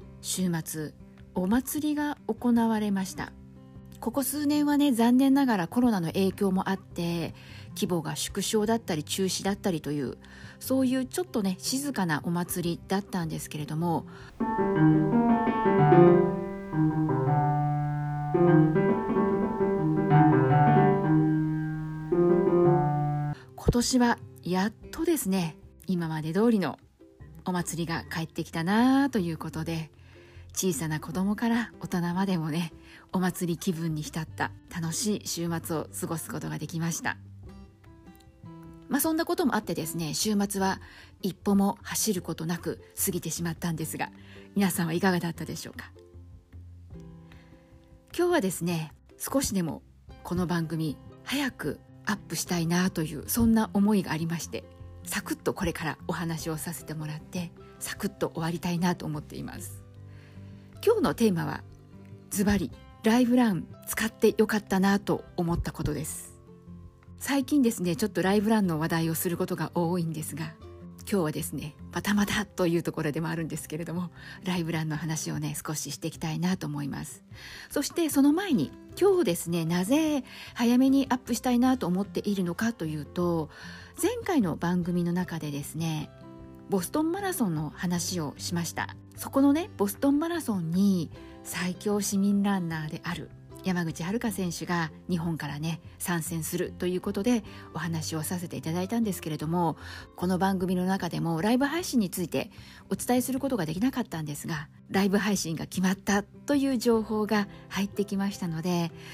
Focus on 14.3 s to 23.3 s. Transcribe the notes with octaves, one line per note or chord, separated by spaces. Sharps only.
A3
G3
D#3
G3
A#3
A3
A3
G3
D3
F3
G3
D#3
D#3
C3
D3
F3
D#3
G3
A3
A3
G3
G3
A3
G3
D#3
G3
D3
D#3
C3
D3
A3
G3
D#3
F3
G3
F3
D3